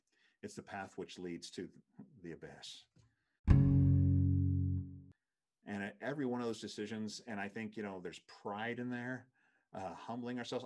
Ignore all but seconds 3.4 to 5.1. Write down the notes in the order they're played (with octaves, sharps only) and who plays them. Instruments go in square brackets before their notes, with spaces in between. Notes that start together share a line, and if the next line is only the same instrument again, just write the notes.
[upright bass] F#2 C#3